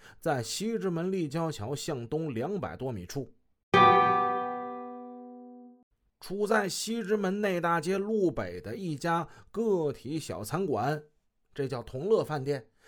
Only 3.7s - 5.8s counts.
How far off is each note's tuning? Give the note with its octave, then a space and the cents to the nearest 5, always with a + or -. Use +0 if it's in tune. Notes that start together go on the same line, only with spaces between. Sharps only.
B3 +0 G4 +0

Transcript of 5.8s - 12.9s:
处在西直门内大街路北的一家个体小餐馆，这叫同乐饭店。